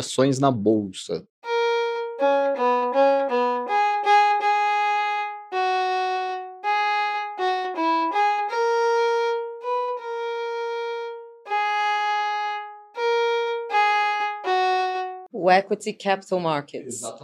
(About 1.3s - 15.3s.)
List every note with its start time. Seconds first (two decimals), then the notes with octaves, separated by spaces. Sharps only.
1.45 A#4
2.19 C#4
2.57 B3
2.94 C#4
3.30 B3
3.68 G#4
4.05 G#4
4.41 G#4
5.53 F#4
6.64 G#4
7.39 F#4
7.76 E4
8.13 G#4
8.50 A#4
9.63 B4
10.00 A#4
11.48 G#4
12.96 A#4
13.70 G#4
14.45 F#4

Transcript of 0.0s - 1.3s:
ações na bolsa.